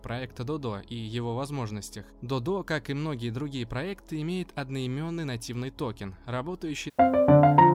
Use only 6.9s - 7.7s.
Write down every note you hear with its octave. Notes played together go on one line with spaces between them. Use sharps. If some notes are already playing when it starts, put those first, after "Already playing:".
C4 F5
D5
D3 D5
F5
F3 A#5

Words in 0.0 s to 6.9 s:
проекта Dodo и его возможностях. Dodo, как и многие другие проекты, имеет одноименный нативный токен, работающий